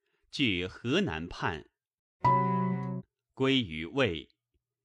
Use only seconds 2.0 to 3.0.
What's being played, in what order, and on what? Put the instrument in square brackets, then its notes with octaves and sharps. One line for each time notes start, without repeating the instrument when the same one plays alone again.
[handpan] C3 [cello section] F#3 [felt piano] B5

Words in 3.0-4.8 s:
归于魏。